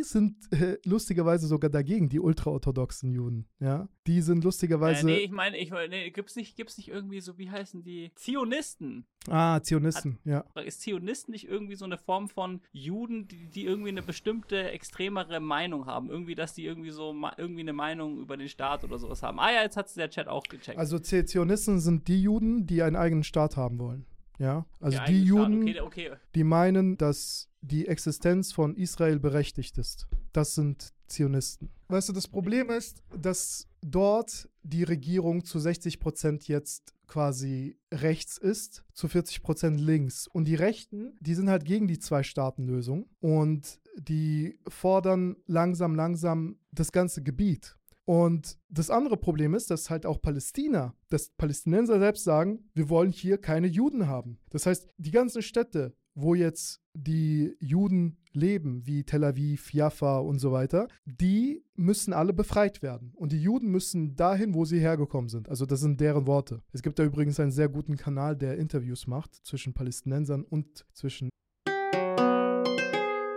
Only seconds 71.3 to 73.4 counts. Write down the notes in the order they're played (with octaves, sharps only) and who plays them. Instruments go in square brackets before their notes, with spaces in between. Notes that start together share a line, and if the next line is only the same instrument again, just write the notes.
[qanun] G4
F#3
B3
C6
C5
G#4